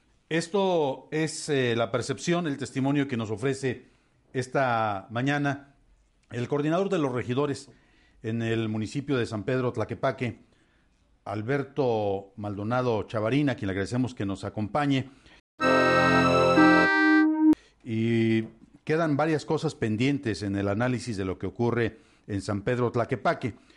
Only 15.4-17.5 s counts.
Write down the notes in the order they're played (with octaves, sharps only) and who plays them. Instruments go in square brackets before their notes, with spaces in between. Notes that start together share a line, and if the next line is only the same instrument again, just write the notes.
[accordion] F2 C3 E6 [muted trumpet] D#4
[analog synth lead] D#4 [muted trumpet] G4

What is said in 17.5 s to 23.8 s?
Y quedan varias cosas pendientes en el análisis de lo que ocurre en San Pedro Tlaquepaque.